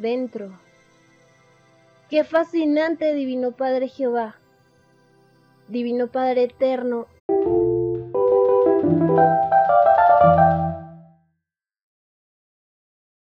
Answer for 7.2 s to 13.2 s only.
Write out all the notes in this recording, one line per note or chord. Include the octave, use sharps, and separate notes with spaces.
E4 G4
C2 B2 F4 A4
G4 B4
G4 B4
G4 B4
E4 G4
G2 E3 D4 E4 F4
E4
G4 B4
E5 G5
E5 G5
D5 F5
E5 G5
F5 A5
D5 F5
F2 E3 D5 F5
E5 G5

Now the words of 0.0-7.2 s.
dentro. Qué fascinante, Divino Padre Jehová. Divino Padre Eterno,